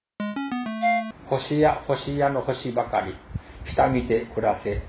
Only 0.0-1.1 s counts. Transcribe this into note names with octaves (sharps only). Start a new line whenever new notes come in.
G#3
C#4
B3
A3
F5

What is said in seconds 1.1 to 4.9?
星や星やの星ばかり。下見て暮らせ。